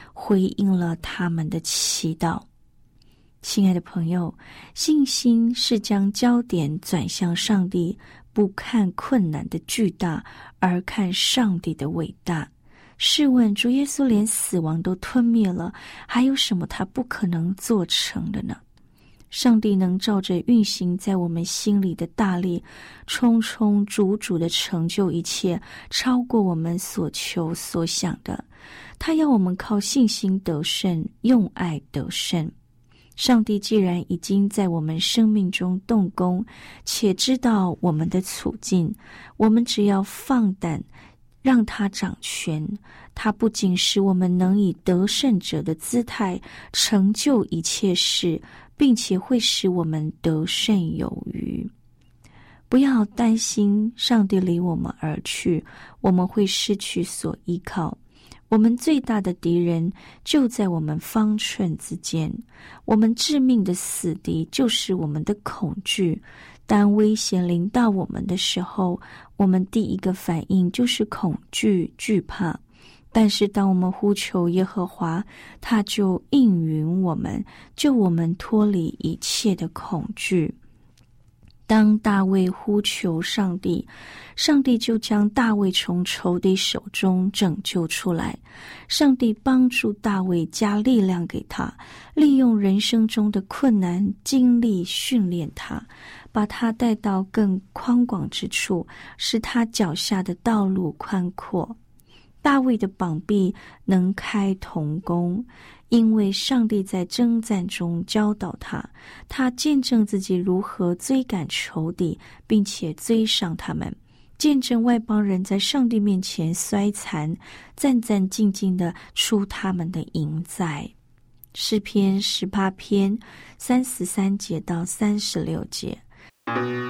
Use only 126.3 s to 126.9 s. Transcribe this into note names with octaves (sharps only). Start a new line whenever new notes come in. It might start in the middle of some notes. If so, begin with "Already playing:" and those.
A#2
B2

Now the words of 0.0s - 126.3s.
回应了他们的祈祷。亲爱的朋友，信心是将焦点转向上帝，不看困难的巨大，而看上帝的伟大。试问，主耶稣连死亡都吞灭了，还有什么他不可能做成的呢？上帝能照着运行在我们心里的大力，充充足足的成就一切，超过我们所求所想的。他要我们靠信心得胜，用爱得胜。上帝既然已经在我们生命中动工，且知道我们的处境，我们只要放胆让他掌权。他不仅使我们能以得胜者的姿态成就一切事。并且会使我们得胜有余。不要担心上帝离我们而去，我们会失去所依靠。我们最大的敌人就在我们方寸之间。我们致命的死敌就是我们的恐惧。当危险临到我们的时候，我们第一个反应就是恐惧、惧怕。但是，当我们呼求耶和华，他就应允我们，救我们脱离一切的恐惧。当大卫呼求上帝，上帝就将大卫从仇敌手中拯救出来。上帝帮助大卫，加力量给他，利用人生中的困难经历训练他，把他带到更宽广之处，使他脚下的道路宽阔。大卫的膀臂能开铜弓，因为上帝在征战中教导他。他见证自己如何追赶仇敌，并且追上他们；见证外邦人在上帝面前衰残，战战兢兢的出他们的营寨。诗篇十八篇三十三节到三十六节，